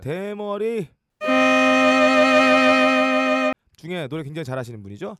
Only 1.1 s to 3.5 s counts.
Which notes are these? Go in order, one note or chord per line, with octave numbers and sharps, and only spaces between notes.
C4 D#5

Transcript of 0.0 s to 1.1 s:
대머리